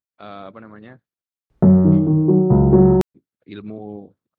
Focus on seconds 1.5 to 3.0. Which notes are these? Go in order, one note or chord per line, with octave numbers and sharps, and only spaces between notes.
F#2
D#3
D#3
F#3
C#2
F#3